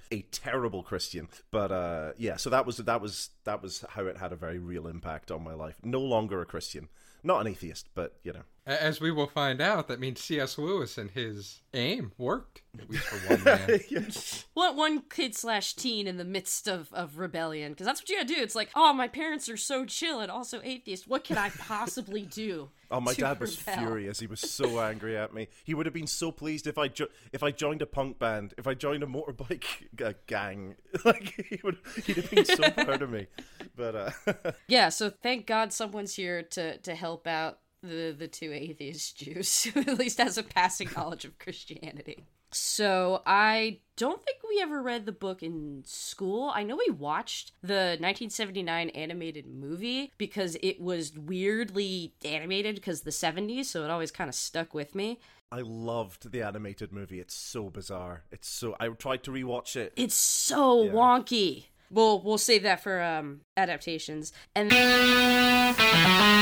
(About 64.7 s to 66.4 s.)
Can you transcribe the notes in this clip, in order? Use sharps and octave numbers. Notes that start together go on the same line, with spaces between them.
B3
A3
E3
F#3
G#3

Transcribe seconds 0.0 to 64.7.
a terrible Christian. But uh, yeah, so that was that was that was how it had a very real impact on my life. No longer a Christian, not an atheist, but you know. As we will find out, that means C.S. Lewis and his aim worked, at least for one man. What one kid slash teen in the midst of, of rebellion? Because that's what you gotta do. It's like, oh, my parents are so chill and also atheist. What can I possibly do? Oh, my to dad was rebel? furious. He was so angry at me. He would have been so pleased if I jo- if I joined a punk band, if I joined a motorbike uh, gang. like he would, he'd have been so proud of me. But uh, Yeah, so thank God someone's here to to help out the the two atheist Jews, at least has a passing knowledge of Christianity. So I don't think we ever read the book in school. I know we watched the 1979 animated movie because it was weirdly animated because the 70s, so it always kind of stuck with me. I loved the animated movie. It's so bizarre. It's so. I tried to rewatch it. It's so Yeah. wonky. We'll we'll save that for um adaptations. And